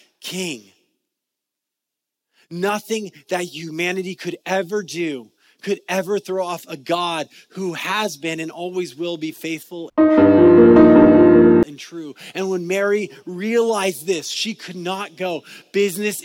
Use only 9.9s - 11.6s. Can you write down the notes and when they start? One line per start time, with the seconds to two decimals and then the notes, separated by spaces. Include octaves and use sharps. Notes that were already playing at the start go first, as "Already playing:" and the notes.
9.98 D#4
10.17 G2
10.37 F3
10.57 A#3
10.76 D#4
10.95 G2
11.15 F3
11.34 A#3